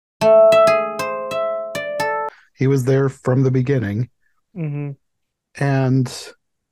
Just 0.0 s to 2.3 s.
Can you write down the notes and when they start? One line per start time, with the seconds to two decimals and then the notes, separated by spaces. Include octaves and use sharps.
0.21 A3
0.52 E5
0.67 G#4
0.99 C5
1.31 E5
1.75 D5
2.00 A4